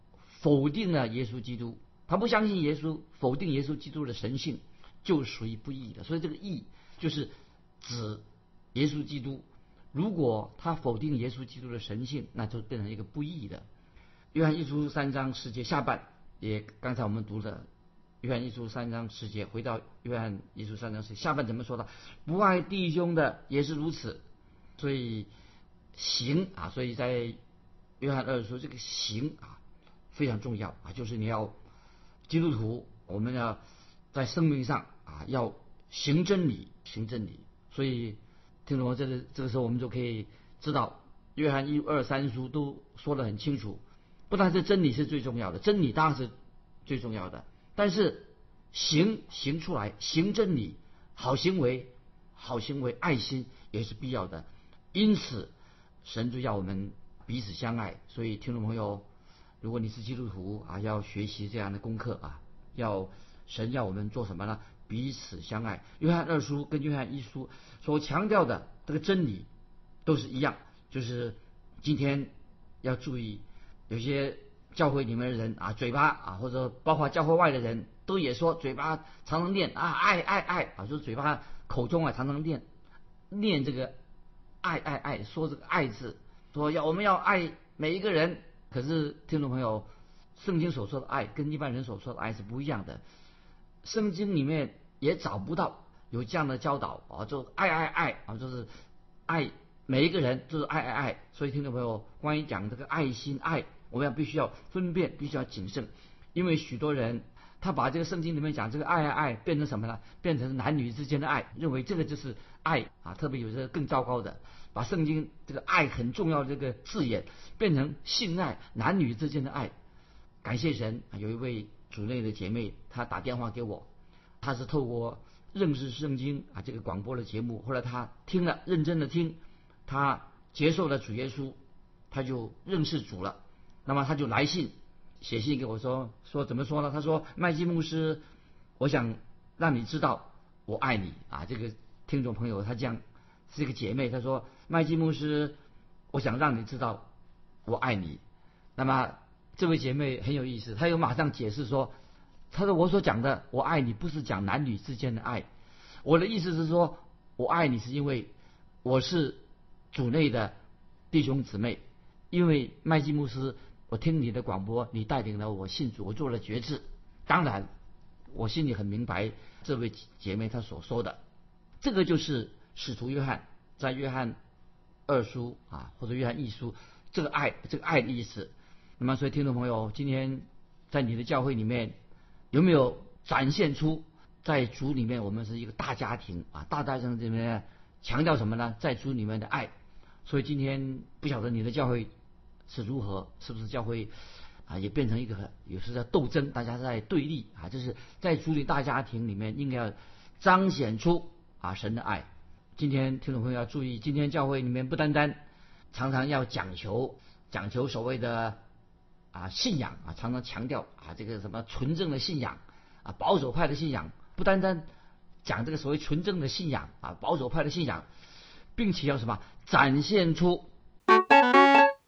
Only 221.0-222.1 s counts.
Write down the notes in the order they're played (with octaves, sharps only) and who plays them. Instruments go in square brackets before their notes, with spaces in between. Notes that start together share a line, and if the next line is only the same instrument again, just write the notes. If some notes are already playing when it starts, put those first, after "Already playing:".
[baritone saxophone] A3 [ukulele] F#4
[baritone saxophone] C#4 [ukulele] C#5 A5
[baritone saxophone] B3
[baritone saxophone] C#4 [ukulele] F#4
[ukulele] C#5 A5